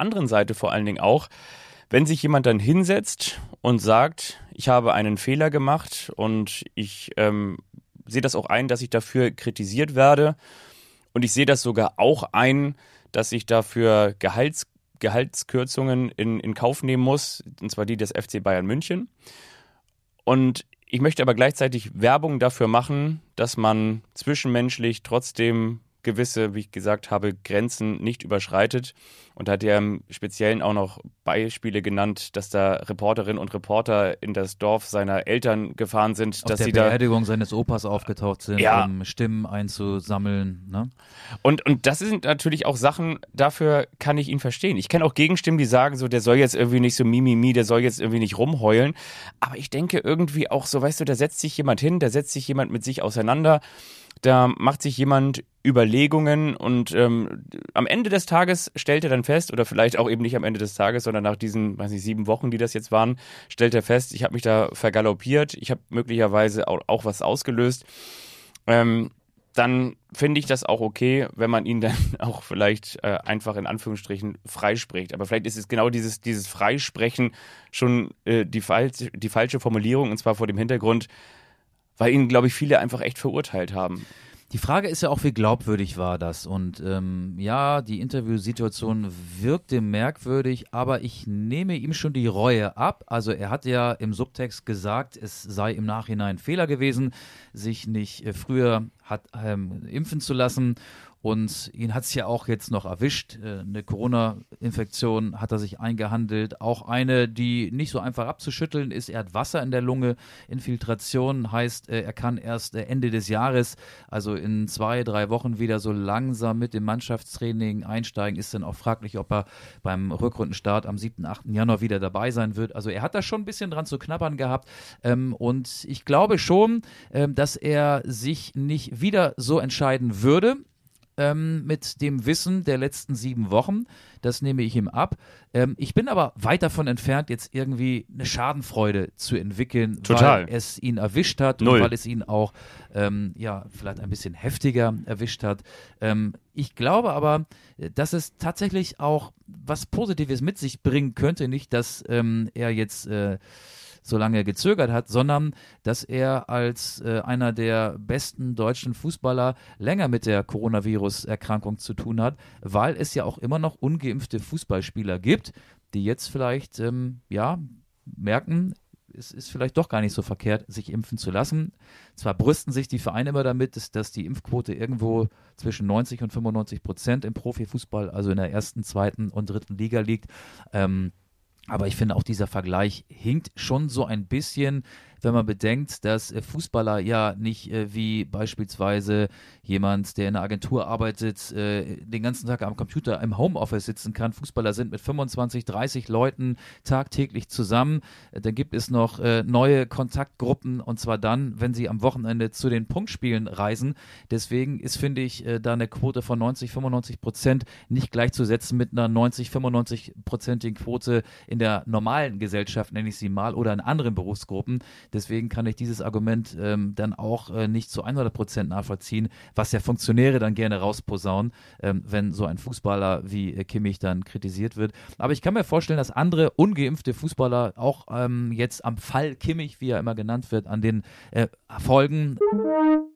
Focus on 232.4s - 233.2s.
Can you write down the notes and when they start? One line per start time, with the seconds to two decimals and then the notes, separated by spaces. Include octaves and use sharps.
232.41 G#4
232.46 A4
232.52 G#3
232.58 A4
232.64 D#4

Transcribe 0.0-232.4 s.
anderen Seite vor allen Dingen auch, wenn sich jemand dann hinsetzt und sagt, ich habe einen Fehler gemacht und ich ähm, sehe das auch ein, dass ich dafür kritisiert werde und ich sehe das sogar auch ein, dass ich dafür Gehalts, Gehaltskürzungen in, in Kauf nehmen muss, und zwar die des FC Bayern München. Und ich möchte aber gleichzeitig Werbung dafür machen, dass man zwischenmenschlich trotzdem gewisse, wie ich gesagt habe, Grenzen nicht überschreitet. Und da hat er im Speziellen auch noch Beispiele genannt, dass da Reporterinnen und Reporter in das Dorf seiner Eltern gefahren sind, Auf dass der sie da Beerdigung seines Opas aufgetaucht sind, Ja. um Stimmen einzusammeln. Ne? Und, und das sind natürlich auch Sachen, dafür kann ich ihn verstehen. Ich kenne auch Gegenstimmen, die sagen so, der soll jetzt irgendwie nicht so mimimi, der soll jetzt irgendwie nicht rumheulen. Aber ich denke irgendwie auch so, weißt du, da setzt sich jemand hin, da setzt sich jemand mit sich auseinander, da macht sich jemand Überlegungen und ähm, am Ende des Tages stellt er dann fest, oder vielleicht auch eben nicht am Ende des Tages, sondern nach diesen, weiß nicht, sieben Wochen, die das jetzt waren, stellt er fest, ich habe mich da vergaloppiert, ich habe möglicherweise auch, auch was ausgelöst. Ähm, dann finde ich das auch okay, wenn man ihn dann auch vielleicht äh, einfach in Anführungsstrichen freispricht. Aber vielleicht ist es genau dieses, dieses Freisprechen schon äh, die, falsche, die falsche Formulierung und zwar vor dem Hintergrund, weil ihn, glaube ich, viele einfach echt verurteilt haben. Die Frage ist ja auch, wie glaubwürdig war das? Und ähm, ja, die Interviewsituation wirkte merkwürdig, aber ich nehme ihm schon die Reue ab. Also er hat ja im Subtext gesagt, es sei im Nachhinein Fehler gewesen, sich nicht äh, früher hat ähm, impfen zu lassen. Und ihn hat es ja auch jetzt noch erwischt. Äh, Eine Corona-Infektion hat er sich eingehandelt. Auch eine, die nicht so einfach abzuschütteln ist. Er hat Wasser in der Lunge. Infiltration heißt, äh, er kann erst äh, Ende des Jahres, also in zwei, drei Wochen wieder so langsam mit dem Mannschaftstraining einsteigen. Ist dann auch fraglich, ob er beim Rückrundenstart am 7., 8. Januar wieder dabei sein wird. Also er hat da schon ein bisschen dran zu knabbern gehabt. Ähm, Und ich glaube schon, ähm, dass er sich nicht wieder so entscheiden würde ähm, mit dem Wissen der letzten sieben Wochen. Das nehme ich ihm ab. Ähm, ich bin aber weit davon entfernt, jetzt irgendwie eine Schadenfreude zu entwickeln, Total. weil es ihn erwischt hat Null. und weil es ihn auch ähm, ja vielleicht ein bisschen heftiger erwischt hat. Ähm, ich glaube aber, äh, dass es tatsächlich auch was Positives mit sich bringen könnte. Nicht, dass ähm, er jetzt äh, so lange gezögert hat, sondern dass er als äh, einer der besten deutschen Fußballer länger mit der Coronavirus-Erkrankung zu tun hat, weil es ja auch immer noch ungeimpfte Fußballspieler gibt, die jetzt vielleicht ähm, ja merken, es ist vielleicht doch gar nicht so verkehrt, sich impfen zu lassen. Zwar brüsten sich die Vereine immer damit, dass, dass die Impfquote irgendwo zwischen 90 und 95 Prozent im Profifußball, also in der ersten, zweiten und dritten Liga liegt. Ähm, aber ich finde auch dieser Vergleich hinkt schon so ein bisschen, wenn man bedenkt, dass äh, Fußballer ja nicht äh, wie beispielsweise jemand, der in einer Agentur arbeitet, äh, den ganzen Tag am Computer im Homeoffice sitzen kann. Fußballer sind mit 25, 30 Leuten tagtäglich zusammen. Dann gibt es noch neue Kontaktgruppen und zwar dann, wenn sie am Wochenende zu den Punktspielen reisen. Deswegen ist, finde ich, da eine Quote von 90, 95 Prozent nicht gleichzusetzen mit einer 90, 95 prozentigen Quote in der normalen Gesellschaft, nenne ich sie mal, oder in anderen Berufsgruppen. Deswegen kann ich dieses Argument ähm, dann auch äh, nicht zu 100 Prozent nachvollziehen, was ja Funktionäre dann gerne rausposaunen, ähm, wenn so ein Fußballer wie äh, Kimmich dann kritisiert wird. Aber ich kann mir vorstellen, dass andere ungeimpfte Fußballer auch ähm, jetzt am Fall Kimmich, wie er immer genannt wird, an den äh, Folgen,